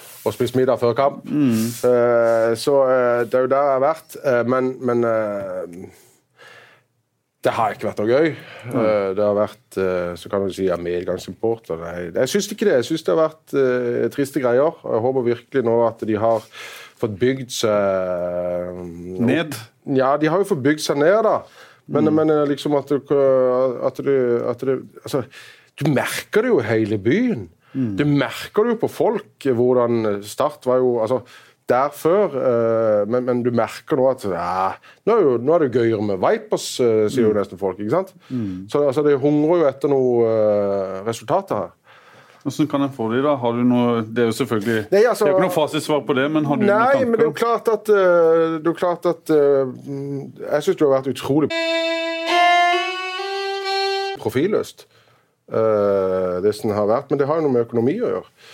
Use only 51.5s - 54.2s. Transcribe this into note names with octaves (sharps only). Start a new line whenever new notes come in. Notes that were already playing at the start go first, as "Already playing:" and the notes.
Already playing: E4
F4
F#4
G4
G4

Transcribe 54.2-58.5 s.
profilløst, eh, det som har vært. Men det har jo noe med økonomi å gjøre.